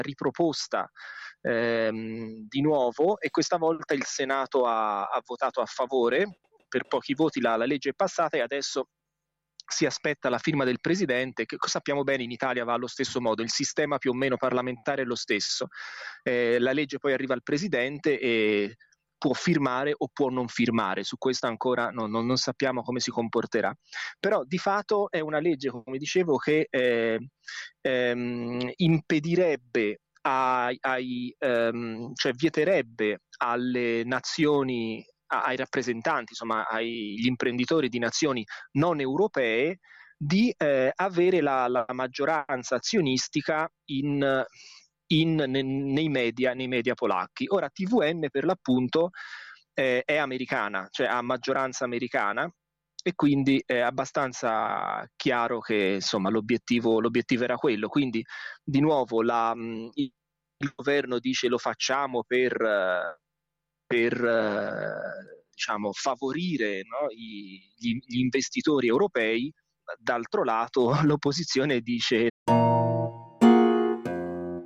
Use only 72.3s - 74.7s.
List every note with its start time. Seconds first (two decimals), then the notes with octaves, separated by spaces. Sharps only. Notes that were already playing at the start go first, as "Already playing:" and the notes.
72.48 A#2 E3 A#5
73.41 A#3 F4 F#4 G#4 F#5
74.05 F2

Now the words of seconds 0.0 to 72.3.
riproposta ehm, di nuovo e questa volta il Senato ha, ha votato a favore, per pochi voti la, la, legge è passata e adesso si aspetta la firma del Presidente, che sappiamo bene in Italia va allo stesso modo, il sistema più o meno parlamentare è lo stesso, eh, la legge poi arriva al Presidente e può firmare o può non firmare, su questo ancora no, no, non sappiamo come si comporterà. Però di fatto è una legge, come dicevo, che eh, ehm, impedirebbe ai, ai ehm, cioè vieterebbe alle nazioni ai rappresentanti, insomma agli imprenditori di nazioni non europee di eh, avere la, la, maggioranza azionistica in, in, nei, media, nei media polacchi. Ora TVN per l'appunto eh, è americana, cioè ha maggioranza americana e quindi è abbastanza chiaro che insomma, l'obiettivo, l'obiettivo era quello. Quindi di nuovo la, il, il governo dice lo facciamo per, per diciamo, favorire no, i, gli, gli investitori europei d'altro lato l'opposizione dice